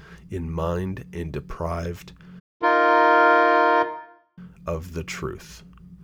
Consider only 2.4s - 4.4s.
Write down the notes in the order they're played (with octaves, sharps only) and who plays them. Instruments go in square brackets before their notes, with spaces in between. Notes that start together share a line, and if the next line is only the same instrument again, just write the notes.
[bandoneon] D#4 F4 A#4